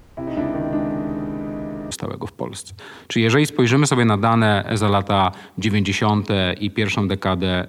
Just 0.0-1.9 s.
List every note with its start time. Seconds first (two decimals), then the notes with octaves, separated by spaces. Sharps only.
0.17 C3 E4
0.27 D#4
0.36 C#2 D4 E4
0.54 D#3
0.73 G#3 D4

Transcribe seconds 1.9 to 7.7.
stałego w Polsce. Czyli jeżeli spojrzymy sobie na dane za lata 90. i pierwszą dekadę